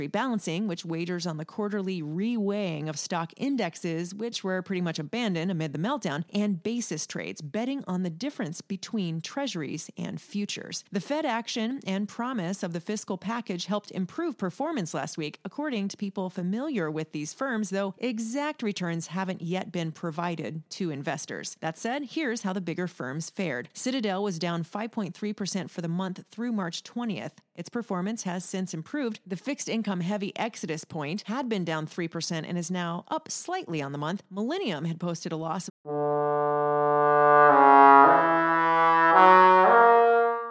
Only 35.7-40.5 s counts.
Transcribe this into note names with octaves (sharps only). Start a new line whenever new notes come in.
D3
C#3
E3
F#3
A#3